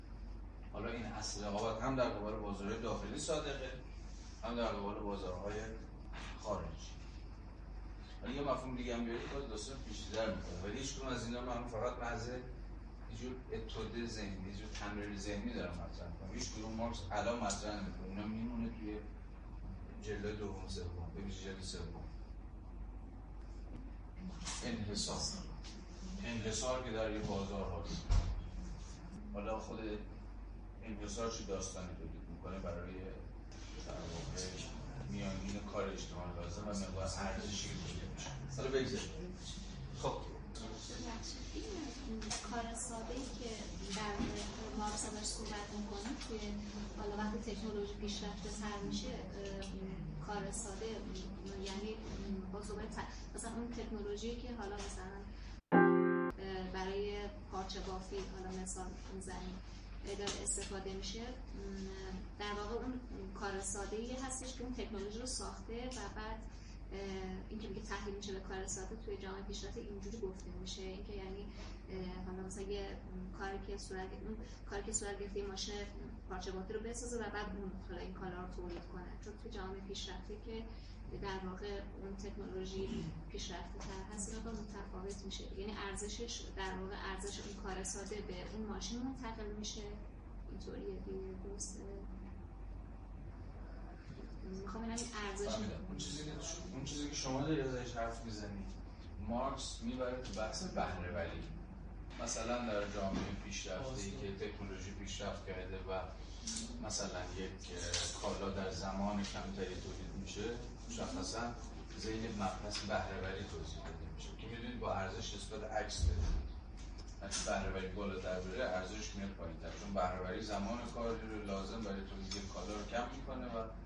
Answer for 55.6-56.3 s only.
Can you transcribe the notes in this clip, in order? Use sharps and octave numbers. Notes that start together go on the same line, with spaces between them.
F3 C4 G4